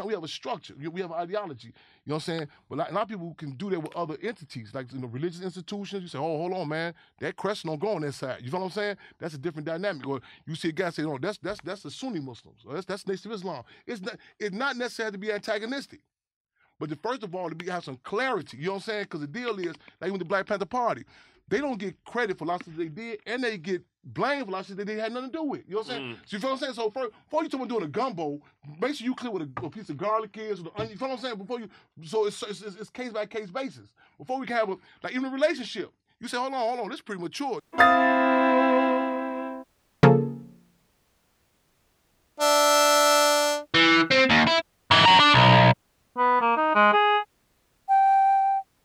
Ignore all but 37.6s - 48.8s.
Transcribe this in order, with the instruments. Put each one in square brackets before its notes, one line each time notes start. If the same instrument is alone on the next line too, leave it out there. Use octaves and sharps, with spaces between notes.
[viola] C4 E4 [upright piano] F5 D#6 A6
[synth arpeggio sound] C#3 F3 A#3 G#4 A4
[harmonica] D4 E5
[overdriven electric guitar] E3
C4
D#2
E4
[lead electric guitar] G#2 E3
C#4 A#5
D4
B1
[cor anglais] B3
A#3
D#4
G#3
G#4
[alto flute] G5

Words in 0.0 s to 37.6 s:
We have a structure. We have an ideology. You know what I'm saying? But a lot, a lot of people can do that with other entities, like you know, religious institutions. You say, oh, hold on, man, that crescent don't go on that side. You know what I'm saying? That's a different dynamic. Or you see a guy say, no, that's that's that's the Sunni Muslims. Or that's that's Nation of Islam. It's not. It's not necessary to be antagonistic. But the, first of all, to be have some clarity. You know what I'm saying? Because the deal is, like with the Black Panther Party, they don't get credit for lots of they did, and they get blamed for a lot of they had nothing to do with. You know what I'm saying? Mm. So you feel what I'm saying? So first, before you talk about doing a gumbo, make sure you clear what a, a piece of garlic is or the onion. You feel what I'm saying? Before you, so it's, it's, it's case by case basis. Before we can have a like even a relationship, you say, hold on, hold on, this premature.